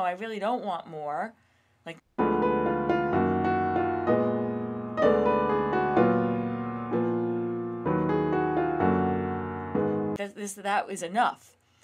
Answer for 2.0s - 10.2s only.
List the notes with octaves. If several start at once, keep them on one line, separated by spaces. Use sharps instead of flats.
D2 D3 F3 G#3 B3 B4
B4
F4
F4
F#2 D#3 A#3 F#4
F#4
F4
A#2 G#3 B3 D#5
D#5
D2 D3 G#3 B3 D5
B4
G#4
F#4
A#2 F#3 B3 F4
A#2 F3 B3
D#2 D#3 F#3 B4
G#4
F#4
F4
F#2 D3 F#3 A#3 F#4
G#2 D#3 G#3 B3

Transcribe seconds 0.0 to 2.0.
I really don't want more. Like